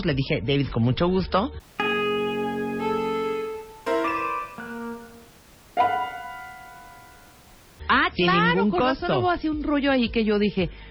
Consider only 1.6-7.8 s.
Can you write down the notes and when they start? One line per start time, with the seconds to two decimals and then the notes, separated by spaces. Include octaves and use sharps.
1.80 F#1 G#4
2.80 A4
3.86 E4 A#4 C5
4.04 B4 C5 D5 D6 E7
4.58 A#3 F#6
5.77 F5 F#5 B5